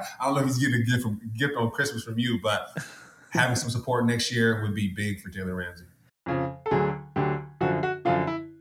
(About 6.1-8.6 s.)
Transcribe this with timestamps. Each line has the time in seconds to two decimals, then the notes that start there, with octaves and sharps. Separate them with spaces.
6.26 F2 C#3 F3
6.66 A4
6.71 D2 D3 F#3 G#4
7.16 D2 D3 F#3 G4
7.61 F#2 D3 F3 F#4
7.83 F#4
8.05 F#2 D3 F3 F4
8.27 E4